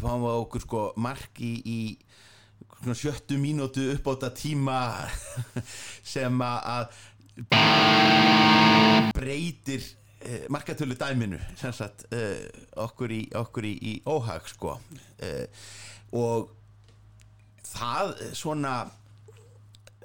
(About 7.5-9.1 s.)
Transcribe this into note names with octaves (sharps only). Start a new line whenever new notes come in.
A2 D#3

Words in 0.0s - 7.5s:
fáum við á okkur, sko, mark í, í sjöttu mínútu uppbóta tíma sem að- að